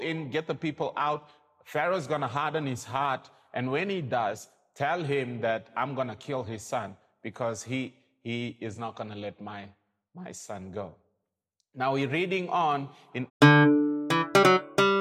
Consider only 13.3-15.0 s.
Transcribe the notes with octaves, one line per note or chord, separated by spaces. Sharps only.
D3
E3
G3
F#3
G3